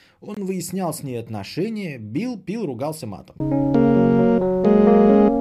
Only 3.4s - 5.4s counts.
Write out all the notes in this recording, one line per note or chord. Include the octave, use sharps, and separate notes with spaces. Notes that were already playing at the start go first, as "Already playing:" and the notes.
Already playing: C#3 D#4
C#4
C#3 A#3
F#3
F#3
F#3
G#3 A#3
A#3
C#4